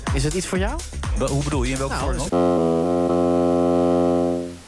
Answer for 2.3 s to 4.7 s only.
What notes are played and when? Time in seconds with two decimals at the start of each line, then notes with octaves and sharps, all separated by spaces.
2.32 F2
2.58 E2
2.83 F2
3.08 F2